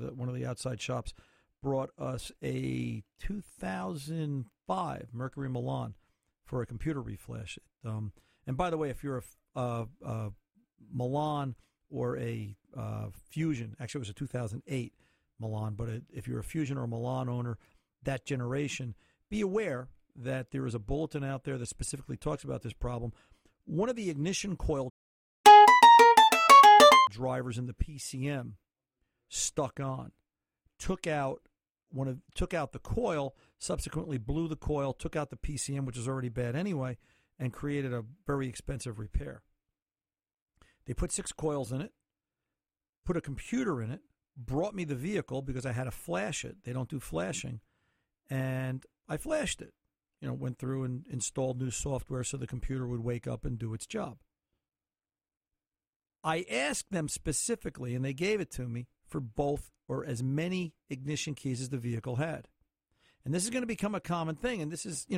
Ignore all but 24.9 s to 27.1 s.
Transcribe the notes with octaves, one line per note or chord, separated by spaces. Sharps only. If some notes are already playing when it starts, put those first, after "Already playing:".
G#4
B5
A#5
A#4
A5
E5
C#5
G#4
D5
C6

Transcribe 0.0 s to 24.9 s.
the one of the outside shops brought us a 2005 Mercury Milan for a computer reflash. Um, and by the way, if you're a, uh, Milan or a uh, Fusion, actually it was a 2008 Milan, but if you're a Fusion or a Milan owner, that generation, be aware that there is a bulletin out there that specifically talks about this problem. One of the ignition coil